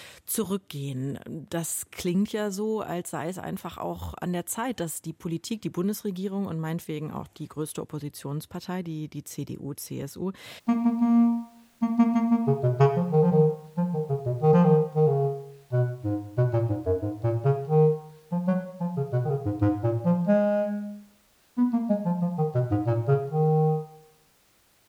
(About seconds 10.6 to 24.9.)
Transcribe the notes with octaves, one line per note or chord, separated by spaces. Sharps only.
A#3
A#3
A#3
A#3
A#3
A#3
A#3
C#3
B2
C#3
F3
D#3
F3
D#3
F3
D#3
C#3
B2
D#3
F3
D#3
D#3
C#3
B2
G#2
B2
A#2
G#2
F#2
G#2
A#2
C#3
D#3
F3
F#3
F3
C#3
B2
D#3
C#3
G#2
G#2
A#2
F3
G#3
B3
A#3
G#3
F3
F3
D#3
B2
G#2
A#2
C#3
D#3